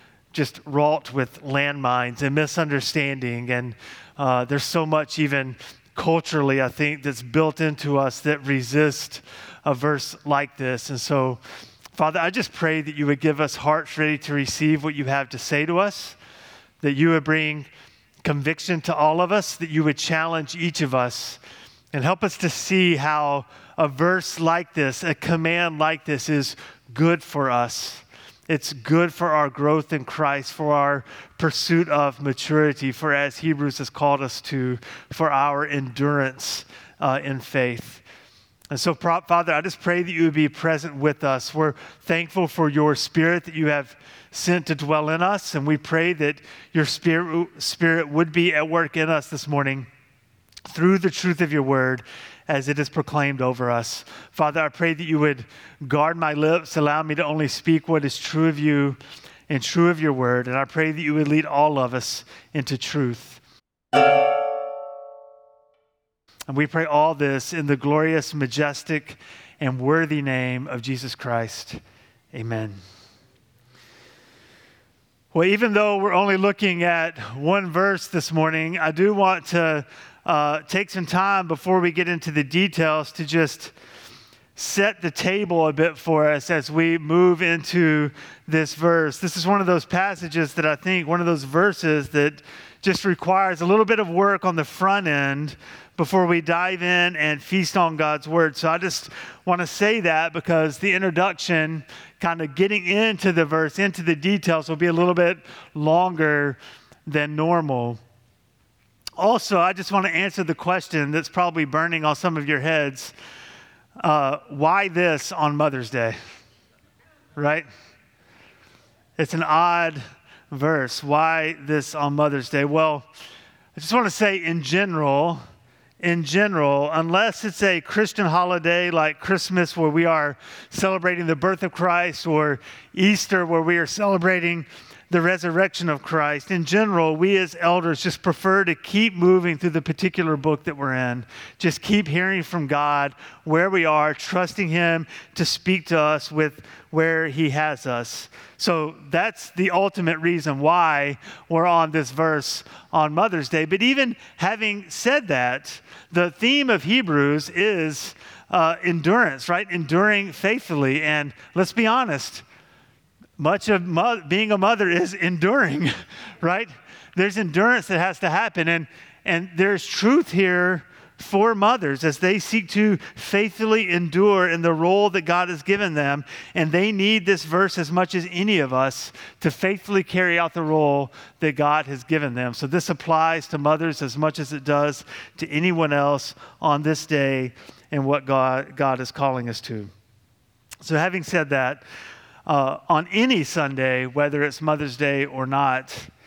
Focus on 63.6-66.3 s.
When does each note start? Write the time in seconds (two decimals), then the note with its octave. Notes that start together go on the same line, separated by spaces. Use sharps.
63.93 A4 C#5 D5 F5 F#5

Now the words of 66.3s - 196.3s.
And we pray all this in the glorious, majestic, and worthy name of Jesus Christ. Amen. Well, even though we're only looking at one verse this morning, I do want to uh, take some time before we get into the details to just set the table a bit for us as we move into this verse. This is one of those passages that I think, one of those verses that just requires a little bit of work on the front end before we dive in and feast on God's word. So I just want to say that because the introduction, kind of getting into the verse, into the details, will be a little bit longer than normal. Also, I just want to answer the question that's probably burning on some of your heads uh, why this on Mother's Day? Right? It's an odd verse. Why this on Mother's Day? Well, I just want to say, in general, in general, unless it's a Christian holiday like Christmas, where we are celebrating the birth of Christ, or Easter, where we are celebrating the resurrection of Christ. In general, we as elders just prefer to keep moving through the particular book that we're in. Just keep hearing from God where we are, trusting Him to speak to us with where He has us. So that's the ultimate reason why we're on this verse on Mother's Day. But even having said that, the theme of Hebrews is uh, endurance, right? Enduring faithfully. And let's be honest much of mo- being a mother is enduring, right? There's endurance that has to happen. And, and there's truth here for mothers as they seek to faithfully endure in the role that God has given them. And they need this verse as much as any of us to faithfully carry out the role that God has given them. So this applies to mothers as much as it does to anyone else on this day and what God, God is calling us to. So, having said that, uh, on any Sunday, whether it's Mother's Day or not,